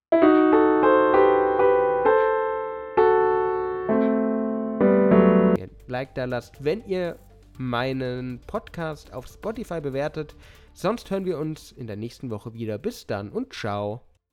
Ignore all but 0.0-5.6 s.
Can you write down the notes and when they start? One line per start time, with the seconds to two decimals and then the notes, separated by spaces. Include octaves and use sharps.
0.12 E4
0.22 D#4 F#4
0.53 F#4 A4
0.83 A4 C5
1.13 G4 B4
1.59 G4 B4
2.05 A4 C5
2.97 F#4 A4
3.89 A3 C4
4.81 G3 B3
5.11 F#3 A3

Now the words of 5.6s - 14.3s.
ihr ein Like da lasst, wenn ihr meinen Podcast auf Spotify bewertet. Sonst hören wir uns in der nächsten Woche wieder. Bis dann und ciao.